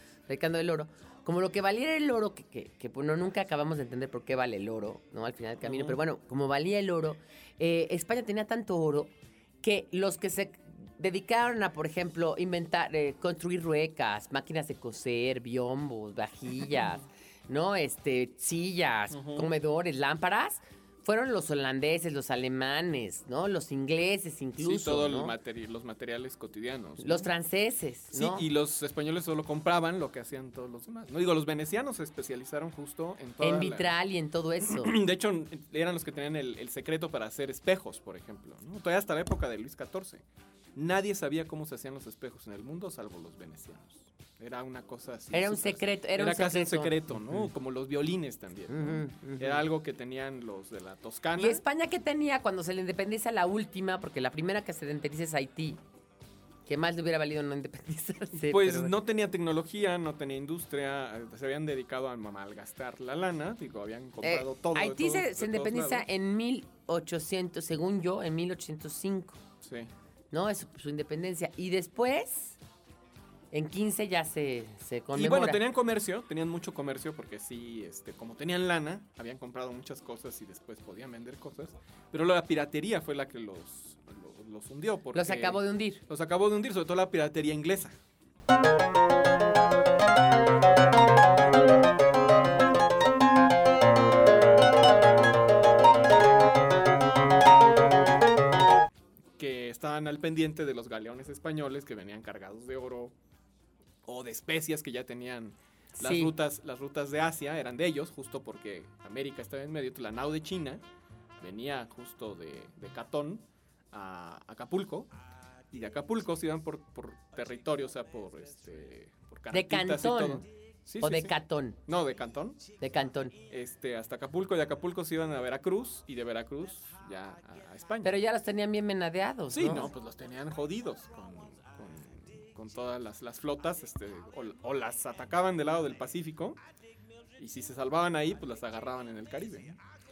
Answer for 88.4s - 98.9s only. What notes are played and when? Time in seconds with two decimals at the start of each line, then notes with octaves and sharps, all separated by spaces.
88.49 C4 F#5
88.64 D#3 G#5
88.79 F#3 G#5
88.95 F3 A#5
89.10 C#4
89.24 F3 G#5
89.40 G#3
89.55 F3 G#5
89.71 C#4
89.86 F3
89.99 G#3 D#5
90.07 F5
90.16 C3 F#5
90.32 A#3
90.47 C3
90.62 F#3
90.77 C3 F#5
90.93 A#3 A#5
91.08 C3
91.17 G#5
91.23 F#3
91.37 C#3 G#5
91.53 C4 F5
91.68 C#3 D#5
91.83 F3 D#5
91.99 C#3 C#5
92.14 C4
92.29 C#3 D#5
92.45 F3
92.59 C4 G#5
92.74 F3
92.79 G#5
92.90 F3
93.01 A#5
93.05 C4
93.20 C4 G#5
93.36 F3
93.50 F3
93.65 C4
93.81 A#2
93.96 C4
94.12 A#2
94.27 G#3
94.42 A#2
94.58 C4 F#5
94.73 A#2 G#5
94.83 F#5
94.88 G#3
95.02 A#2 G#5
95.18 C4
95.23 G#5
95.33 A#2
95.48 G#3
95.63 A#2 G#5
95.79 C4
95.84 A#5
95.94 A#2
96.04 G#5
96.10 G#3 A#5
96.20 C#3 G#5
96.40 C4
96.55 C#3
96.70 F#3
96.86 C#3
97.01 C4
97.16 C#3
97.30 F#3
97.41 G#5
97.45 C#3 A#5
97.61 A#3
97.77 C#3
97.91 F#3
98.06 C#3 G#5
98.21 A#3 G#5
98.27 A#5
98.37 C#3
98.52 F#3
98.60 A#5
98.68 D#3 G#5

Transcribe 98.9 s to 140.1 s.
Que estaban al pendiente de los galeones españoles que venían cargados de oro o de especias que ya tenían. Las, Sí. rutas, las rutas de Asia eran de ellos, justo porque América estaba en medio. La nao de China venía justo de, de Catón a Acapulco. Y de Acapulco se iban por, por territorio, o sea, por, este, por y Cantón. todo. Sí, o sí, de sí. Catón. No, de Cantón. De Cantón. Este, hasta Acapulco. Y de Acapulco se iban a Veracruz. Y de Veracruz ya a, a España. Pero ya los tenían bien menadeados. Sí, ¿no? no, pues los tenían jodidos con, con- todas las, las flotas, este, o, o las atacaban del lado del Pacífico, y si se salvaban ahí, pues las agarraban en el Caribe.